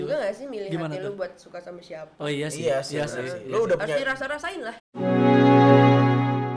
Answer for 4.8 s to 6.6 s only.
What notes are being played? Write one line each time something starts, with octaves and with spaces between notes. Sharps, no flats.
B2 F#3 C#4 G#4